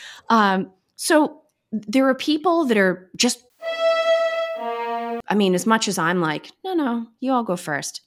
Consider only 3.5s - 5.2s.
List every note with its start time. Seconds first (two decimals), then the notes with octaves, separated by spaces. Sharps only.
3.65 E5
4.58 A#3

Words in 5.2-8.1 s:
I mean, as much as I'm like, no, no, you all go first.